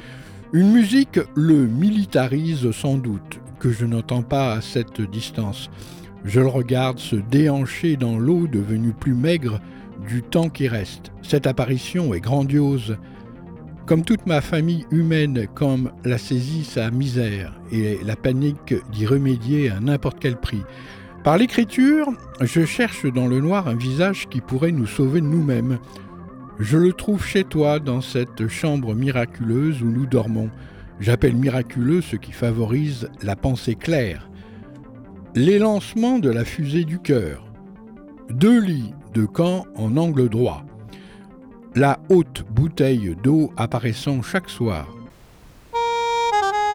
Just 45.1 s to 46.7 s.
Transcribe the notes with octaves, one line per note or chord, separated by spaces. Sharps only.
A#4
G#4
G4
G#4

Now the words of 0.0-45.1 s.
Une musique le militarise sans doute je n'entends pas à cette distance. Je le regarde se déhancher dans l'eau devenue plus maigre du temps qui reste. Cette apparition est grandiose. Comme toute ma famille humaine, comme la saisit sa misère et la panique d'y remédier à n'importe quel prix. Par l'écriture, je cherche dans le noir un visage qui pourrait nous sauver nous-mêmes. Je le trouve chez toi dans cette chambre miraculeuse où nous dormons. J'appelle miraculeux ce qui favorise la pensée claire. L'élancement de la fusée du cœur. Deux lits de camp en angle droit. La haute bouteille d'eau apparaissant chaque soir,